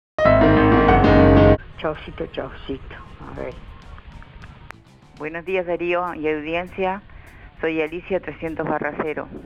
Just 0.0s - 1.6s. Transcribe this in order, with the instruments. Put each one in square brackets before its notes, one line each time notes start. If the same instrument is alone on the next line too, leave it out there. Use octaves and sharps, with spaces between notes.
[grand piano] D#5
G#1 E5
G#2 D#3
G#1
G#2
D#3
F#1 F#5
F#2 D#3 G#3
F#1
D#3 G#3